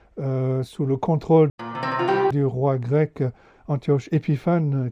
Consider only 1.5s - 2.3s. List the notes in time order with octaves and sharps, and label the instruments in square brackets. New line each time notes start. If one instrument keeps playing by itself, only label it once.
[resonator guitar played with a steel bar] A#2
C3
C4
C3
F4
G3 G4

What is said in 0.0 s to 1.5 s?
euh, sous le contrôle